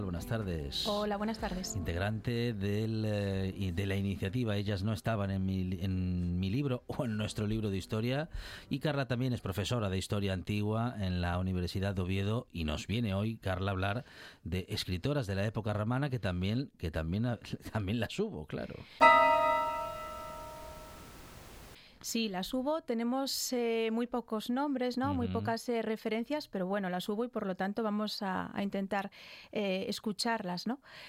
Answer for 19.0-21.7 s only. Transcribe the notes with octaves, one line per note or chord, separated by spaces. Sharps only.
D#5 E5 A#5 D#6 E6 B6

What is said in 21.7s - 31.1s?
Sí, las hubo. Tenemos eh, muy pocos nombres, ¿no? Muy pocas eh, referencias, pero bueno, las hubo y por lo tanto vamos a, a intentar eh, escucharlas, ¿no?